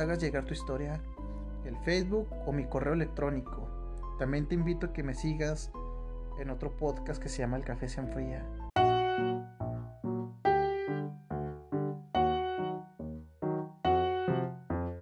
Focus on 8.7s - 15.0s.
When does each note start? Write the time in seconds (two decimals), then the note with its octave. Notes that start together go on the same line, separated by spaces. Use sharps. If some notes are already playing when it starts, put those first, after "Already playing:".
8.76 A#1 F#4 F#5
9.18 A#2 F#3
9.60 A#1
10.04 A#2 F#3
10.45 D2 G4 G5
10.88 D3 G3
11.30 D2
11.72 D3 G3
12.15 D#2 F#4 F#5
12.58 D#3 F#3
12.99 D#2
13.42 D#3 F#3
13.85 F2 F#4 F#5
14.28 C3 F3
14.70 F2